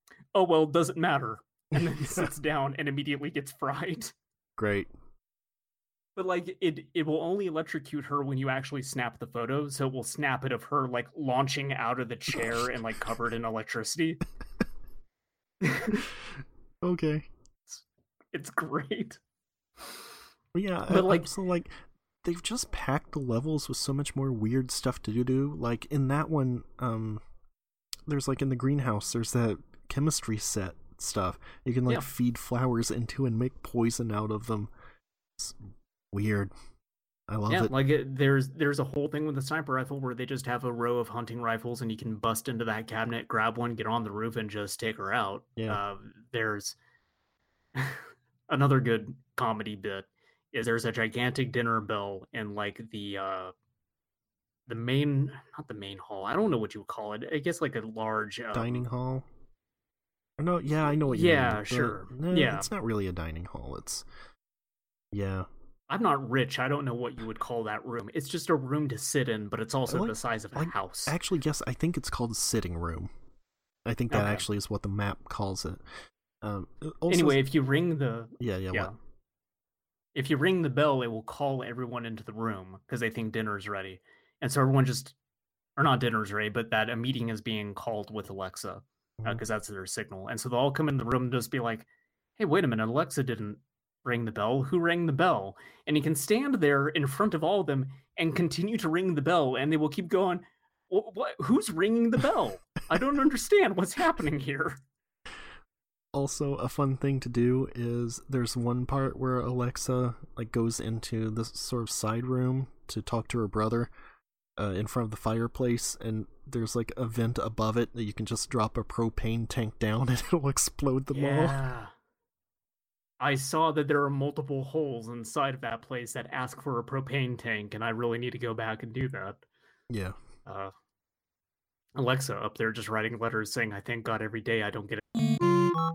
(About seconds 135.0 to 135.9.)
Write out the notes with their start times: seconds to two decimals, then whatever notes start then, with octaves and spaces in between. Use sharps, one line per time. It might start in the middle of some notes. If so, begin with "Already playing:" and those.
135.15 D3 A3 A#3
135.41 C#3 F#3 F4
135.74 E3 C#6 E6